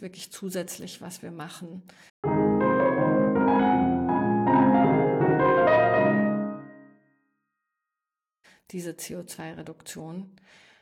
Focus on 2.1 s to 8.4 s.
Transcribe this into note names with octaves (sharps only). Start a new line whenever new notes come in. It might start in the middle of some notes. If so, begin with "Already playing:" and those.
F2 D#3 G#3 D#4 G#4
C3 F3 A#3 D#4 C5
C#5
D#3 G#3 C4 D#4 C5
F#2 F3 G#3 C4 A#4
G#5
F#5
F2 C3 F3
A#2 F3 G#3 C#4 G#5
F#2 C#3 G#3 C4 A#5
G#5
F5
C3 D#3 F#3 C4 G#4
D#3 F#3 C#4 F#4
C5
A#2 F#3 A#3 F5
D#5
F5
C#3 G#3 D#4 D#5